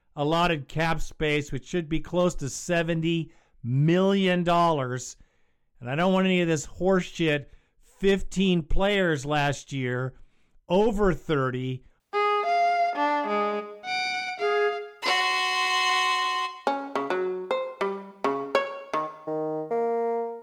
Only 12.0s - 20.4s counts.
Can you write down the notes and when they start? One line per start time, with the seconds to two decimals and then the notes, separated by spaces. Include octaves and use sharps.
12.13 G#4
12.46 F5
12.96 D4
13.28 G#3
13.85 F#5 D7
14.40 G#4 F5
15.02 F#4 C6
16.67 C#4
16.95 C#3
17.10 F#3
17.51 C5
17.81 G3
18.24 C#3
18.55 C#5
18.93 D#3
19.27 D#3
19.71 A#3